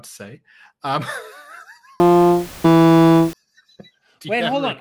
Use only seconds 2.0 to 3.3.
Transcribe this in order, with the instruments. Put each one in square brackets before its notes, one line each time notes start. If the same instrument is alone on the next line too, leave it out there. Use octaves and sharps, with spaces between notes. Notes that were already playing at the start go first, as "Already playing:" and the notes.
Already playing: [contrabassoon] F3
E3